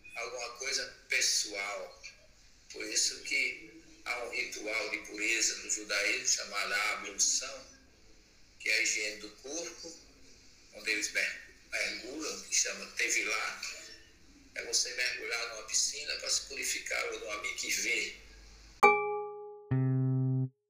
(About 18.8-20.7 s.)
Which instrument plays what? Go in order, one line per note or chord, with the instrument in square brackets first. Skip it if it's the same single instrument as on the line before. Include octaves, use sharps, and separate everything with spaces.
[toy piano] G#4 G#5 D6
[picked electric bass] C3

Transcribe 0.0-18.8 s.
alguma coisa pessoal. Por isso que há um ritual de pureza no judaísmo chamado ablução, que é a higiene do corpo, onde eles mergulham, que chama tevilá, é você mergulhar numa piscina para se purificar, ou numa mikvê.